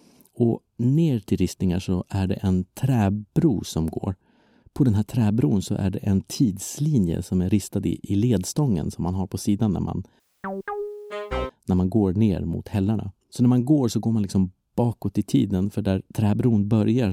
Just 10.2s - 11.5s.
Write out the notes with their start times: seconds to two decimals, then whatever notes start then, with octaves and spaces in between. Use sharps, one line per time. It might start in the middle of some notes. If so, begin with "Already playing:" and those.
10.44 G3
10.68 G#4
11.11 G#3
11.31 B1 C3 C4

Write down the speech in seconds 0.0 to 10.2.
Och ner till ristningar så är det en träbro som går på den här träbron så är det en tidslinje som är ristad i, i ledstången som man har på sidan när man,